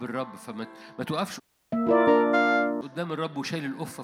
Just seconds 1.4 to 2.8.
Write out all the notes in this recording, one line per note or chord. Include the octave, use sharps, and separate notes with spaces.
A#3 E5
E4 F4 A#4 D5
D4 A#4 D5
F5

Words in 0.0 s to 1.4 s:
الرب فما ما توقفش